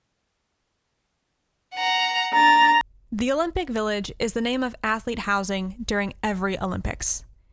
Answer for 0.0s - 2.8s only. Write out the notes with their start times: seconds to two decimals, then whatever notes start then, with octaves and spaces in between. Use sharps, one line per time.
1.75 F#5 A#5
2.33 D4 A#5 A6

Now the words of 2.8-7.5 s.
The Olympic Village is the name of athlete housing during every Olympics.